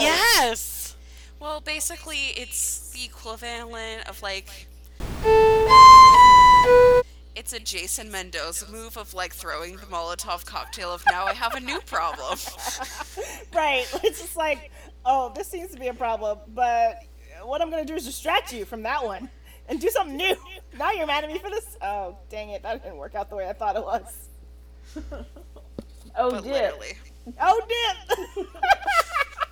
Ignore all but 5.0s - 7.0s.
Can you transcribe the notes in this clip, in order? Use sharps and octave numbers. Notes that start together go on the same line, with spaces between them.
A4
C6
B5
B4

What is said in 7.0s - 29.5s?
it's a Jason Mendoza move of like throwing the Molotov cocktail of now I have a new problem. Right. It's just like, oh, this seems to be a problem, but what I'm gonna do is distract you from that one and do something new. Now you're mad at me for this? Oh, dang it, that didn't work out the way I thought it was. oh But dip. literally. Oh,